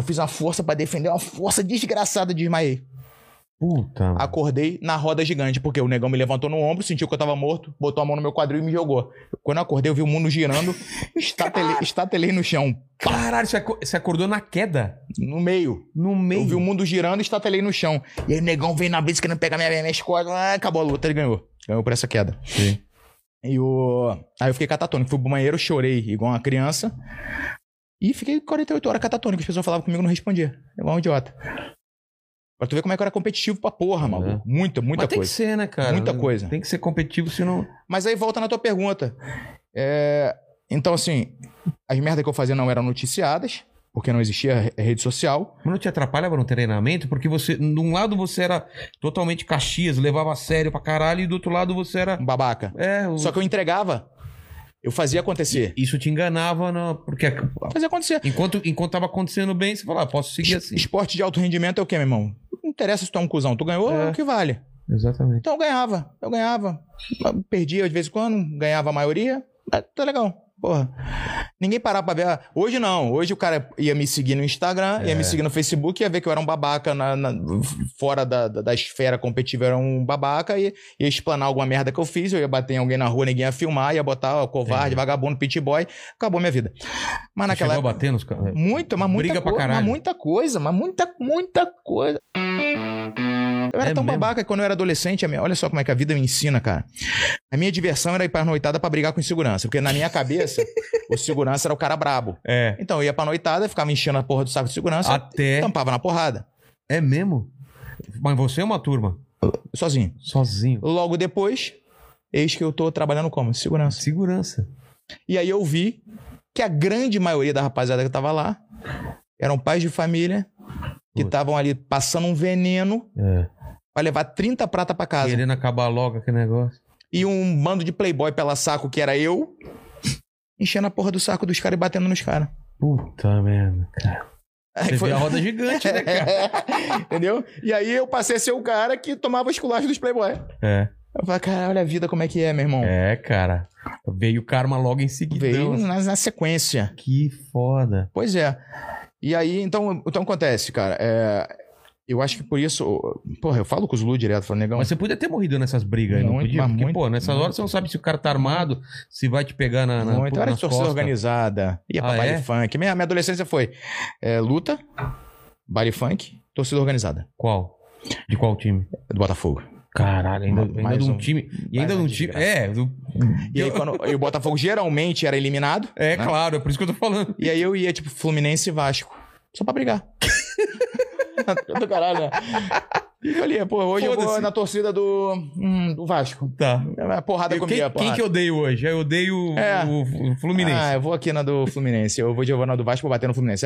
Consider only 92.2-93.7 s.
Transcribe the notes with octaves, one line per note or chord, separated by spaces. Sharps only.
F#3
D4
A2
B2